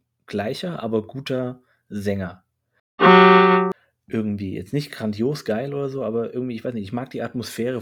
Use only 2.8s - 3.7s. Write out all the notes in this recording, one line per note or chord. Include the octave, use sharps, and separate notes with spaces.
F#3 G4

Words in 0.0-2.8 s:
gleicher, aber guter Sänger.